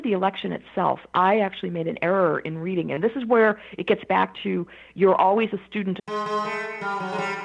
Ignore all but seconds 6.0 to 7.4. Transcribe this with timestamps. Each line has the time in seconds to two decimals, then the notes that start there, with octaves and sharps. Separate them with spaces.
6.08 G#3
6.26 G#3
6.45 A3
6.81 G3
7.00 F#3
7.12 G#3
7.18 G3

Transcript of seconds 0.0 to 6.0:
the election itself, I actually made an error in reading, and this is where it gets back to you're always a student